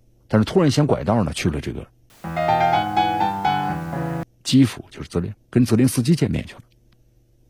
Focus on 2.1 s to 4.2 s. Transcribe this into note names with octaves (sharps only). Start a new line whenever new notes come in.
E2
D#5 F5
B2 G5 A5
F5 G5
G#2 F#5 G#5
E3 F#5 G#5
G2 G5 A5
D3 F#5 G#5
E2
C#3 E3